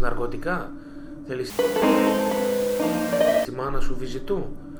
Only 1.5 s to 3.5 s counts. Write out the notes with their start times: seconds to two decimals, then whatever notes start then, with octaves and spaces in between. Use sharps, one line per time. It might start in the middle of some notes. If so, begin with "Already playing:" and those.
Already playing: G#3
1.59 B4
1.76 A4
1.82 G#3 C4 D#4 A#4
2.07 A4
2.31 B4
2.79 F3 A#3 D#4
3.13 D5
3.20 D#5
3.28 E5